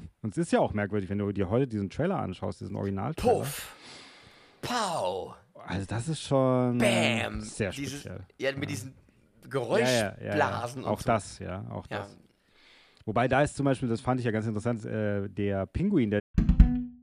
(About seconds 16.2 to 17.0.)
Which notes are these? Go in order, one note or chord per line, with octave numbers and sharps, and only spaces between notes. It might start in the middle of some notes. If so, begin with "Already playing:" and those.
A3
C4
B3